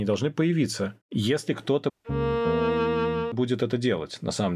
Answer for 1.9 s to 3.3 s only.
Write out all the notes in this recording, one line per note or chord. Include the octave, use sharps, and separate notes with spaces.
C#2 C#3 A#3
E2 E3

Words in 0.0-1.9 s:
должны появиться, если кто-то